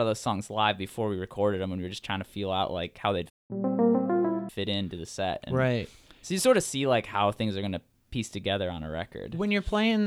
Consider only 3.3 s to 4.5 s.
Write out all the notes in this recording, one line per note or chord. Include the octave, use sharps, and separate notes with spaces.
A#2 G3
C4
A#3
C4
F4
E4